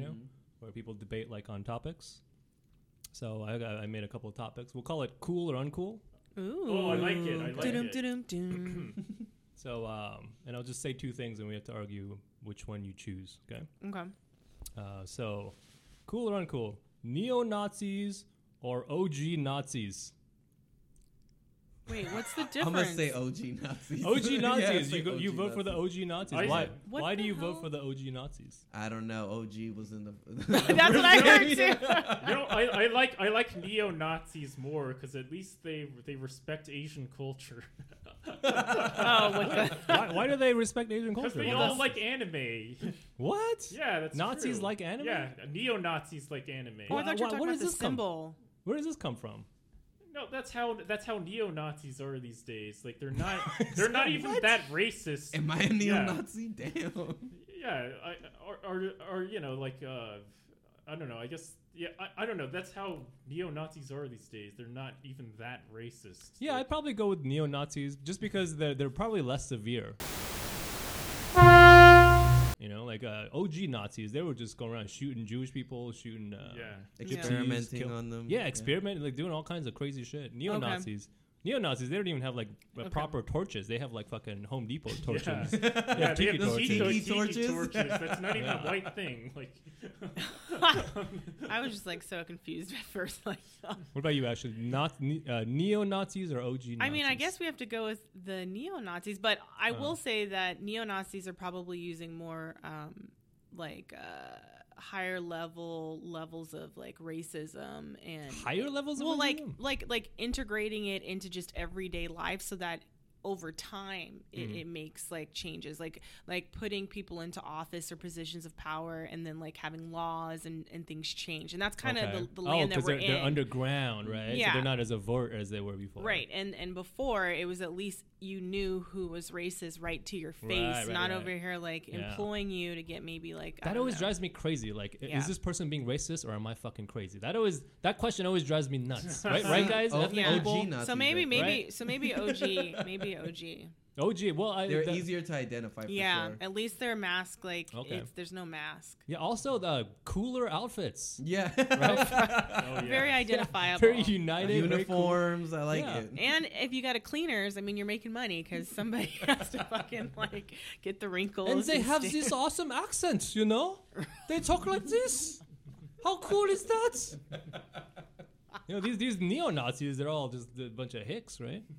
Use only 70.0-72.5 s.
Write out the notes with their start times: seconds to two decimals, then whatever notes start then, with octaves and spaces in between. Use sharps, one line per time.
71.38 C2 B2 F4